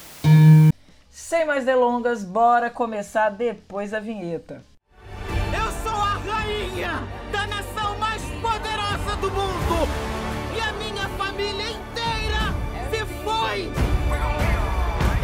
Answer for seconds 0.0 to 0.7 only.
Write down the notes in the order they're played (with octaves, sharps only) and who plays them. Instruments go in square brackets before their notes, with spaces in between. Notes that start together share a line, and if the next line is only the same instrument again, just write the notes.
[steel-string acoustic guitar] D#3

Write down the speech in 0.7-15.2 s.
Sem mais delongas, bora começar depois da vinheta. Eu sou a rainha